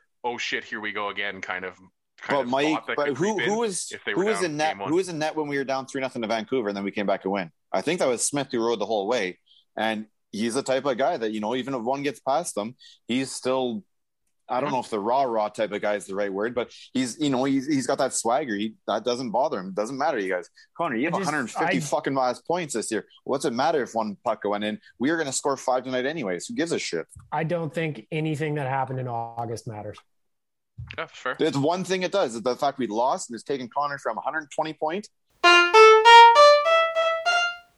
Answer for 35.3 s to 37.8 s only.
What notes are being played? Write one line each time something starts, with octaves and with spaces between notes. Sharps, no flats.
F4
A4
A#4
D5
E5
E5
F5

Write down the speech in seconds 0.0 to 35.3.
oh shit, here we go again, kind of. Kind but Mike, but who who was who was in net? Who was in net when we were down three nothing to Vancouver, and then we came back to win? I think that was Smith who rode the whole way, and he's the type of guy that you know, even if one gets past him, he's still I don't know if the raw raw type of guy is the right word, but he's you know he's he's got that swagger. He that doesn't bother him. Doesn't matter, you guys. Connor, you have just, 150 I, fucking last points this year. What's it matter if one puck went in? We are going to score five tonight anyways. Who gives a shit? I don't think anything that happened in August matters. Yeah, fair. It's one thing it does. is The fact we lost and it's taken Connor from 120 point